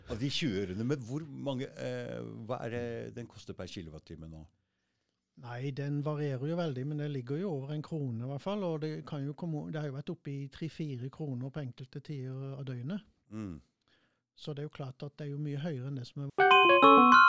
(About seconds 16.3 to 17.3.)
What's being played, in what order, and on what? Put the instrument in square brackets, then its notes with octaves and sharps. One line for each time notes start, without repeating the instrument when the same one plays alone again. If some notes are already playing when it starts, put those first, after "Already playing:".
[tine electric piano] G4 F#5 G6
[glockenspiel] C6 D#7
[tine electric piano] F4 C#5
[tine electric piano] C#4 A4 [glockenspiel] C#6 E6
[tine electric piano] B3
[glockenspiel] C6 F6 [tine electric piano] F#6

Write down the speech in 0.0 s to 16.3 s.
Av de 20 ørene, men hvor mange eh, Hva er det den koster per kilowattime nå? Nei, den varierer jo veldig, men det ligger jo over en krone i hvert fall. Og det, kan jo komme, det har jo vært oppe i 3-4 kroner på enkelte tider av døgnet. Mm. Så det er jo klart at det er jo mye høyere enn det som er